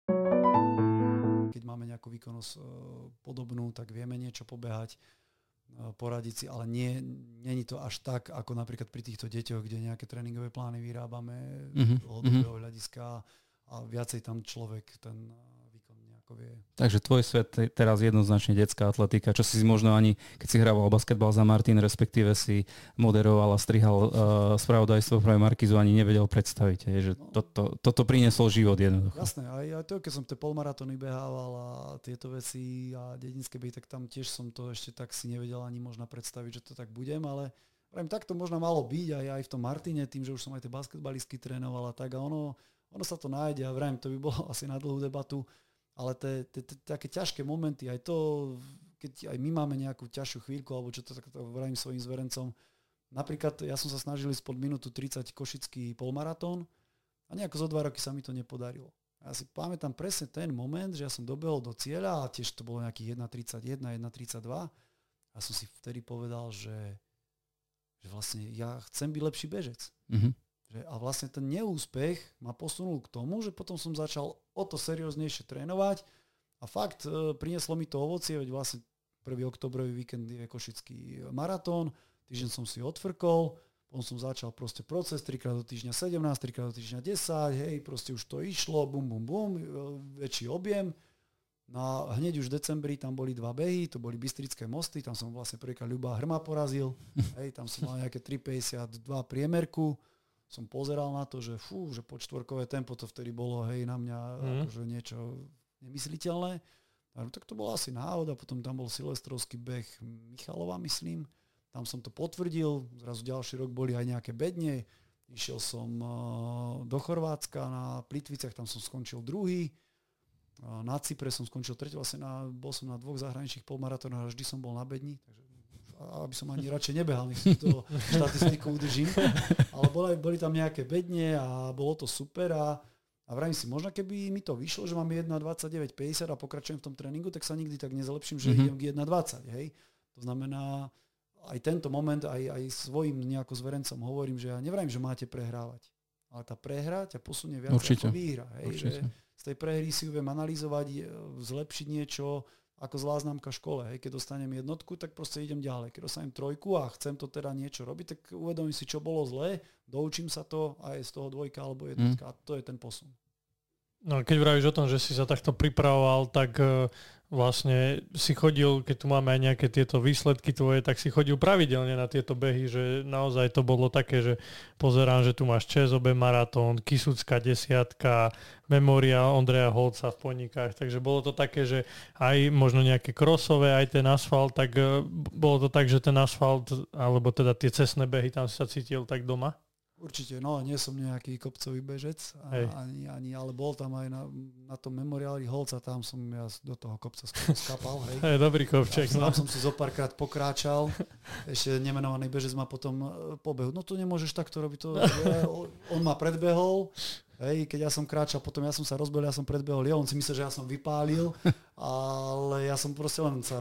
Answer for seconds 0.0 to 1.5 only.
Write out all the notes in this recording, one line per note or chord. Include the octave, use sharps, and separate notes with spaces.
F#3 C#5
C#5
B3 D5
B5
A2 A5
A2
B3
A2